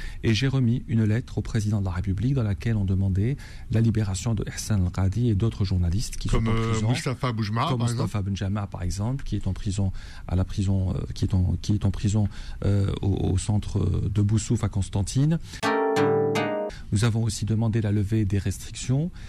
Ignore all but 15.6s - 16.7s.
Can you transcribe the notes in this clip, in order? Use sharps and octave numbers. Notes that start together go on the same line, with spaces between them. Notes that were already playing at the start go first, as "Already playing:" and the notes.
A3 C#4 G4 A4 A#4
A2 D3 G3
G#3 A#3 D4 D#4 F#5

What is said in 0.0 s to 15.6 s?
et j'ai remis une lettre au président de la République dans laquelle on demandait la libération de Hassan Al-Qadi et d'autres journalistes qui comme sont en prison. Mustafa Boujma, comme par Mustafa Benjama par exemple, qui est en prison à la prison qui est en qui est en prison euh, au, centre de Boussouf à Constantine.